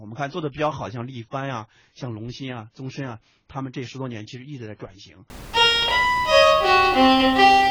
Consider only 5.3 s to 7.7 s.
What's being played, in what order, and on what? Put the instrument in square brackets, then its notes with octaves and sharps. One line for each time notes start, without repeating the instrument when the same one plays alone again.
[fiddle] A#4
B5
C#5 D#5
F#4 G4
C4
G4